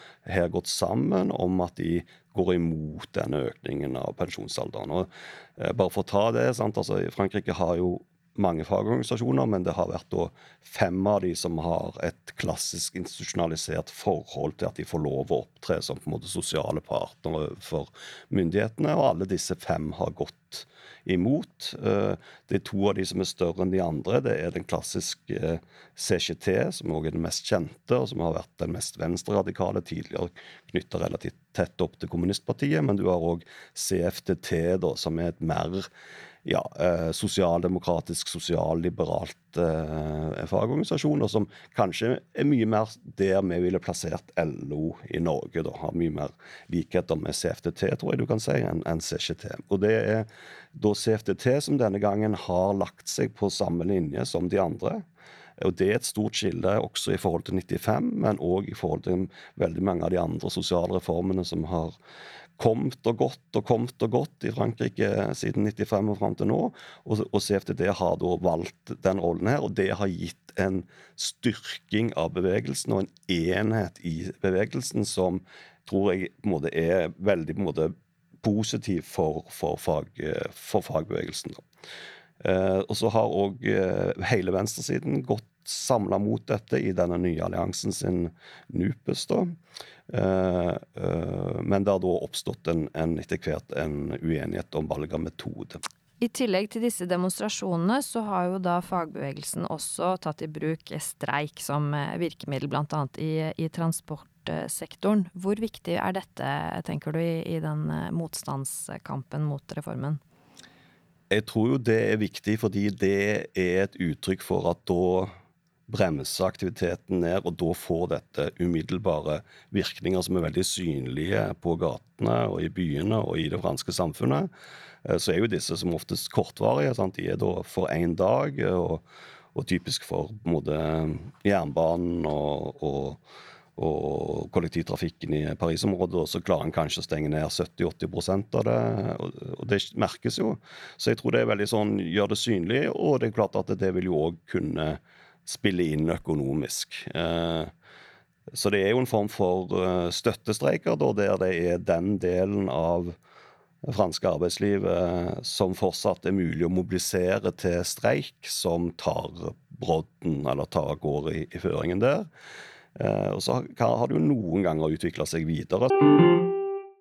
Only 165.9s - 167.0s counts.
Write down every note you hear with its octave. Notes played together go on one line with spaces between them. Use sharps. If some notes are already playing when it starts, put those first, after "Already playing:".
Already playing: G4
D3
F3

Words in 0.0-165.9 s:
her gått sammen om at de går imot denne økningen av pensjonsalderen. Og eh, bare for å ta det, sant, altså Frankrike har jo mange fagorganisasjoner, men det har vært fem av de som har et klassisk institusjonalisert forhold til at de får lov å opptre som på en måte sosiale partnere for myndighetene, og alle disse fem har gått imot. Eh, det er to av de som er større enn de andre. Det er den klassiske CCT, CGT, som også er den mest kjente, og som har vært den mest venstreradikale tidligere, knytta relativt tett opp til kommunistpartiet. Men du har òg CFTT, da, som er et mer ja, eh, sosialdemokratisk, sosialliberalt eh, fagorganisasjoner, som kanskje er mye mer der vi ville plassert LO i Norge. da, Har mye mer likheter med CFTT, tror jeg du kan si, enn en CCT. Og det er da CFTT som denne gangen har lagt seg på samme linje som de andre. Og Det er et stort skille også i forhold til 95, men òg i forhold til veldig mange av de andre sosiale reformene som har kommet og gått og kommet og gått i Frankrike siden 95 og fram til nå. Og, og CFTD har da valgt den rollen her, og det har gitt en styrking av bevegelsen og en enhet i bevegelsen som tror jeg på en måte er veldig på en måte positiv for, for, fag, for fagbevegelsen. Eh, og så har òg eh, hele venstresiden gått samla mot dette i denne nye alliansen sin NUPES. da. Eh, eh, men det har da oppstått en, en, etter hvert en uenighet om valg av metode. I tillegg til disse demonstrasjonene, så har jo da fagbevegelsen også tatt i bruk streik som eh, virkemiddel, annet i, i transportsektoren. Hvor viktig er dette, tenker du, i, i den eh, motstandskampen mot reformen? Jeg tror jo det er viktig fordi det er et uttrykk for at da bremser aktiviteten ned, og da får dette umiddelbare virkninger som er veldig synlige på gatene og i byene og i det franske samfunnet. Eh, så er jo disse som oftest kortvarige. Sant? De er da for én dag, og, og, typisk for både jernbanen og, og, og, kollektivtrafikken i Paris-området. Og så klarer en kanskje å stenge ned 70-80 av det, og, det merkes jo. Så jeg tror det er veldig sånn, gjør det synlig, og det er klart at det vil jo òg kunne spille inn økonomisk. Eh, så det er jo en form for eh, støttestreiker, der det er den delen av franske arbeidslivet som fortsatt er mulig å mobilisere til streik, som tar brodden, eller tar går i, i føringen der. Eh, og så har, har det jo noen ganger utvikla seg videre.